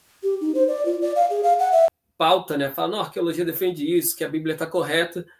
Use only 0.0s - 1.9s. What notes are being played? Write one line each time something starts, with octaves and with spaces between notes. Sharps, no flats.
G4
D#4
C5
D5
F4
D5
F5
G#4
F5
F#5
E5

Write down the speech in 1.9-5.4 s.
pauta, né, fala, não, a arqueologia defende isso, que a Bíblia está correta,